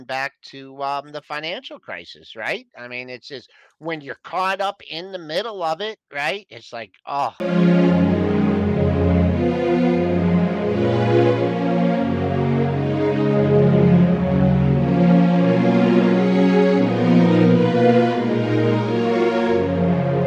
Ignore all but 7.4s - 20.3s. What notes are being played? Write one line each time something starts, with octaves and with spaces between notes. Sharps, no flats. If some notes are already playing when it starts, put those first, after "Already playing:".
Already playing: F3 G#3 C#4 F4
F#2 D#3 G#3
F2 C#3 G#3
F3 B3 F4
F#2 F3 G#3
A#2 G#3 C#4 F4 B4
F3 A#3 C#4
F#2 C#3 F#3 A#3
C#3 G#3 D#4
F#2 C#3 F3 G#3
D#2 C#3 F#3
F3 A#3 C#4
B2 F#3 A#3 C#4 F4
F#3 C#4 G#4 C#5
A#2 F3 B3 D#4 A#4
B2 A#3 F4 B4
A#2 G#3 D#4 A#4
F#3 A#3 F4 A#4 C#5
F#2 C#3 F3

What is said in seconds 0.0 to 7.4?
back to um, the financial crisis, right? I mean, it's just when you're caught up in the middle of it, right? It's like, oh